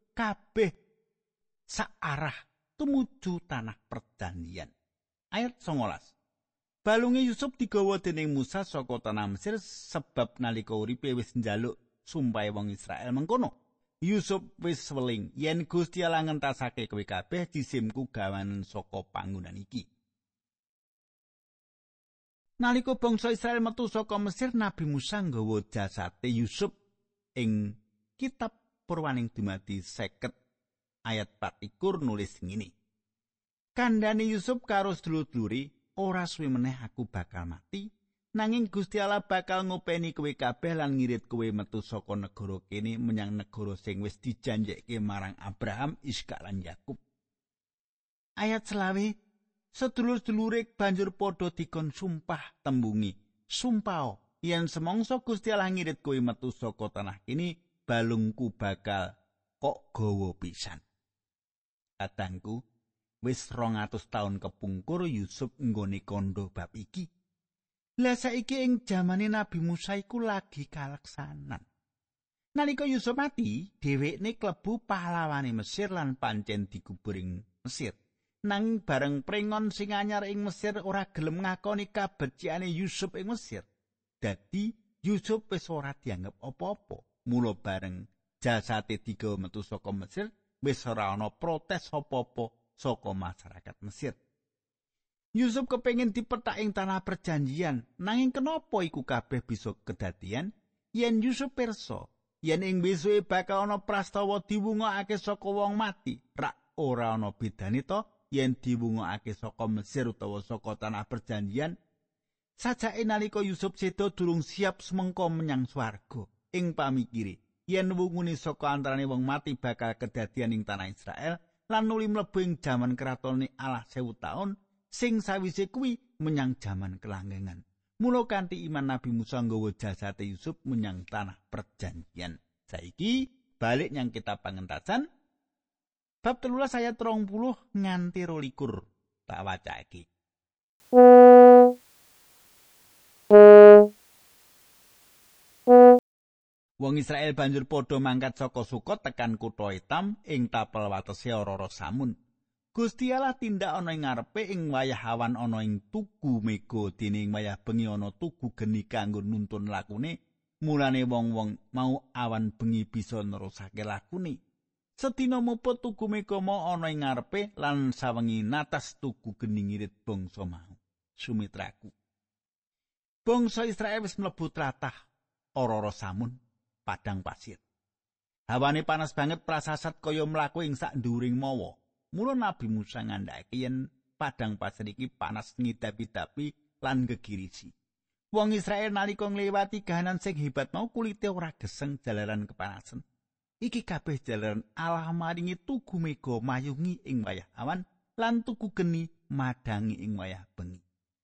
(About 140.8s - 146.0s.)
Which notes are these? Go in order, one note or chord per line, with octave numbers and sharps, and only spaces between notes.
B3
G#3
B3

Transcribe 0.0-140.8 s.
kabeh sak arah tumuju tanah perjanjian. Ayat 19. Balunge Yusuf digawa dening Musa saka tanah Mesir sebab nalika uripe wis njaluk sumpahe wong Israel mengkono. Yusuf wis weling yen Gusti Allah ngentasake kowe kabeh disimku gawanen saka panggonan iki. Nalika bangsa Israel metu saka Mesir, Nabi Musa nggawa jasate Yusuf ing kitab Purwaning Dumadi 50 ayat 4 nulis ngene. Kandhane Yusuf karo sedulur-dulure ora suwe meneh aku bakal mati nanging Gusti Allah bakal ngopeni kowe kabeh lan ngirit kowe metu saka negara kene menyang negara sing wis dijanjekake marang Abraham, Iskak lan Yakub. Ayat selawe sedulur-sedulure banjur padha dikon sumpah tembungi. Sumpah yen semongso Gusti Allah ngirit kowe metu saka tanah kene balungku bakal kok gawa pisan. Katangku, wis 200 taun kepungkur Yusuf nggone kondo bab iki. Lah saiki ing jamane Nabi Musa iku lagi kalaksanan. Nalika Yusuf mati, dhewekne klebu pahlawane Mesir lan pancen dikubur ing Mesir. Nang bareng pringon sing anyar ing Mesir ora gelem ngakoni kabeciane Yusuf ing Mesir. Dadi Yusuf wis ora dianggep apa-apa. Mula bareng jasate digawa metu saka Mesir, wis ora ana protes apa-apa saka masyarakat Mesir. Yusuf kepengin dipetak ing tanah perjanjian, nanging kenapa iku kabeh bisa kedadian? Yen Yusuf perso, yen ing besuke bakal ana prastawa diwungokake saka wong mati, rak ora ana bedane to yen diwungokake saka Mesir utawa saka tanah perjanjian. Sajake nalika Yusuf sedo durung siap semengko menyang swarga, ing pamikire yen wungune saka antarane wong mati bakal kedadian ing tanah Israel, lan nuli mlebu ing jaman kratone Allah sewu taun sing sawise kuwi menyang jaman kelanggengan. Mula kanthi iman Nabi Musa nggawa jasate Yusuf menyang tanah perjanjian. Saiki balik nyang kita pangentasan bab 13 ayat 30 nganti 22 tak wacake.